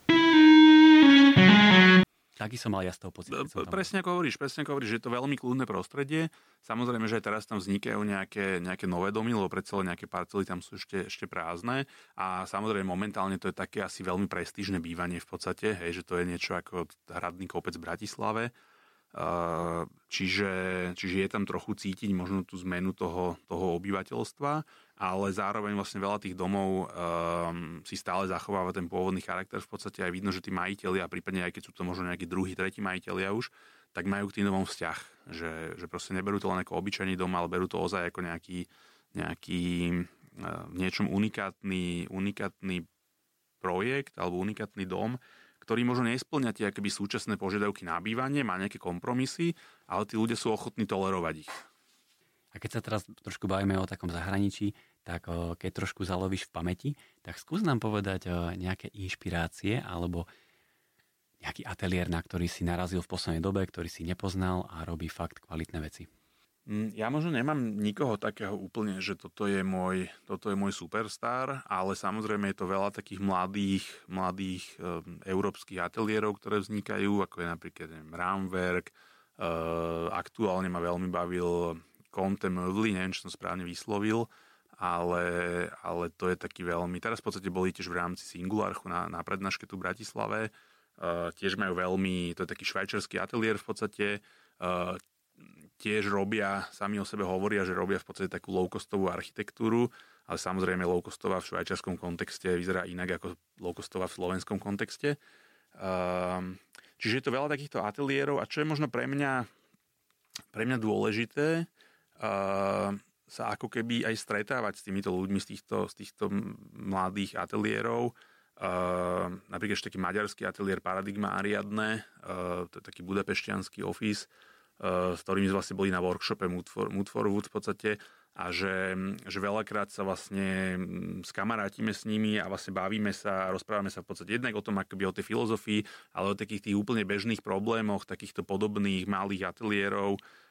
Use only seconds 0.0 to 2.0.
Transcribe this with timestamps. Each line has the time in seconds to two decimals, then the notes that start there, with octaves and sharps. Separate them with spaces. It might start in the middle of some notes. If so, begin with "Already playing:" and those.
0.10 E4
0.33 D#4
1.02 C#4
1.37 F#3
1.48 G#3
1.71 F#3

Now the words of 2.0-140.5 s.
Taký som mal ja z toho pocit. Presne ako hovoríš, presne ako hovoríš, je to veľmi kľudné prostredie. Samozrejme, že aj teraz tam vznikajú nejaké, nejaké nové domy, lebo predsa nejaké parcely tam sú ešte, ešte prázdne. A samozrejme, momentálne to je také asi veľmi prestížne bývanie v podstate, hej, že to je niečo ako hradný kopec v Bratislave Čiže, čiže je tam trochu cítiť možno tú zmenu toho, toho obyvateľstva, ale zároveň vlastne veľa tých domov um, si stále zachováva ten pôvodný charakter. V podstate aj vidno, že tí a prípadne aj keď sú to možno nejakí druhí, tretí majiteľia už, tak majú k tým domom vzťah. Že, že proste neberú to len ako obyčajný dom, ale berú to ozaj ako nejaký, nejaký uh, v niečom unikátny, unikátny projekt alebo unikátny dom, ktorý možno nesplňa tie akoby súčasné požiadavky na bývanie, má nejaké kompromisy, ale tí ľudia sú ochotní tolerovať ich. A keď sa teraz trošku bavíme o takom zahraničí, tak keď trošku zalovíš v pamäti, tak skús nám povedať nejaké inšpirácie alebo nejaký ateliér, na ktorý si narazil v poslednej dobe, ktorý si nepoznal a robí fakt kvalitné veci. Mm, ja možno nemám nikoho takého úplne, že toto je môj, toto je môj superstar, ale samozrejme je to veľa takých mladých, mladých e, európskych ateliérov, ktoré vznikajú, ako je napríklad neviem, Ramwerk, e, aktuálne ma veľmi bavil Conte Mövli, neviem, či som správne vyslovil, ale, ale to je taký veľmi... Teraz v podstate boli tiež v rámci Singularchu na, na prednáške tu v Bratislave, Uh, tiež majú veľmi, to je taký švajčerský ateliér v podstate, uh, tiež robia, sami o sebe hovoria, že robia v podstate takú low-costovú architektúru, ale samozrejme low-costová v švajčiarskom kontexte vyzerá inak ako low-costová v slovenskom kontexte. Ehm, čiže je to veľa takýchto ateliérov a čo je možno pre mňa, pre mňa dôležité, ehm, sa ako keby aj stretávať s týmito ľuďmi z týchto, z týchto mladých ateliérov. Uh, napríklad ešte taký maďarský ateliér Paradigma Ariadne, uh, to je taký budapešťanský office, s ktorými vlastne boli na workshope Mood for, Mood for Wood v podstate a že, že veľakrát sa vlastne mm, skamarátime s nimi a vlastne bavíme sa, rozprávame sa v podstate jednak o tom, akoby o tej filozofii, ale o takých tých úplne bežných problémoch, takýchto podobných malých ateliérov eh,